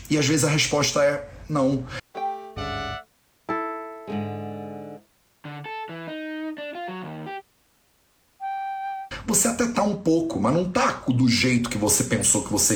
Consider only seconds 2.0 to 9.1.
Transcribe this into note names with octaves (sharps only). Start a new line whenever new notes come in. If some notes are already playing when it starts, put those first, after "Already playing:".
A3 G4 G5
G#1 D2 G2 C#3 D5 E5 F#5
E4 A4
G#2 D3 G#3
D3
A4
E3
D#4
D4
F4
F#3
D#2
G4
G5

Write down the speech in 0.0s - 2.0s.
E às vezes a resposta é: não.